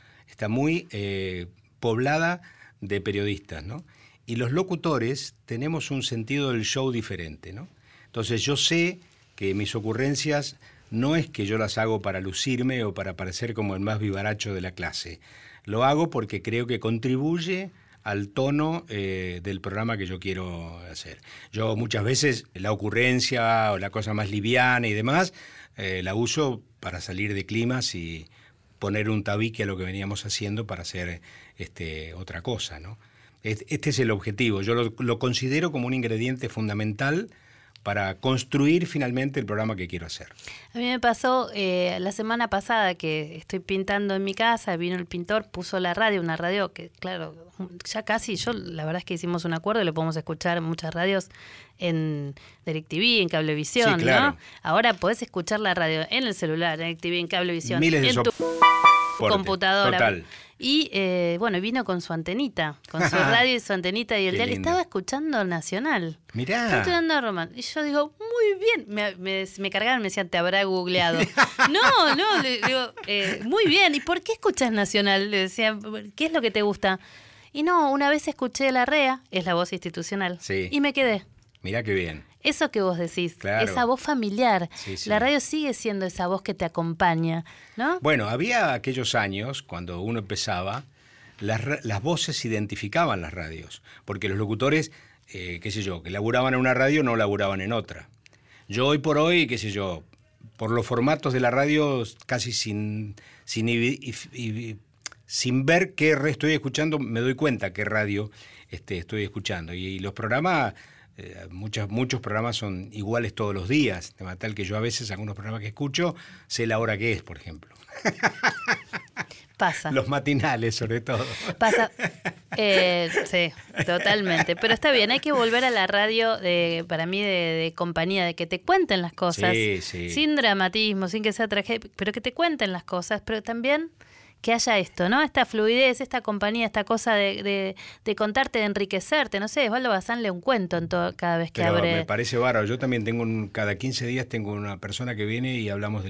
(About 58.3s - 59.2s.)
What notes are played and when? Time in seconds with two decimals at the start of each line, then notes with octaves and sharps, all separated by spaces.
58.40 E4 B4
58.62 B5 D6
58.84 B5 D6